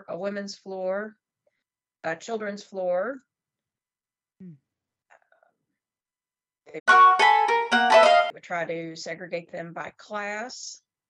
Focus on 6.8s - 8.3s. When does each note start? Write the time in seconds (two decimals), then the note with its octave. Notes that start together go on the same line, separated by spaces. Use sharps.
6.88 F#4 A#4 C#6 F#6
7.19 A4 G#5 B5
7.48 A#4
7.72 A#3 F#5
7.90 A4 B4 E5
8.03 D#5 F5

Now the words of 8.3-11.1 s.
would try to segregate them by class.